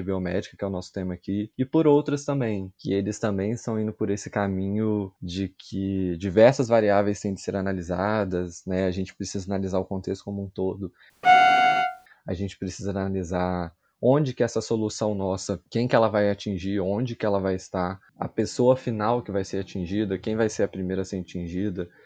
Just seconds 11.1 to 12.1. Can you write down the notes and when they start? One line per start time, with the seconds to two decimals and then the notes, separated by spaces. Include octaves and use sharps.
11.24 F5 F#5